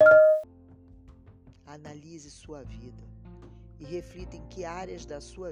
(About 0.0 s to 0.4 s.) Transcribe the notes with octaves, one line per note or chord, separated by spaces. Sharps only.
D#5
F6
D#5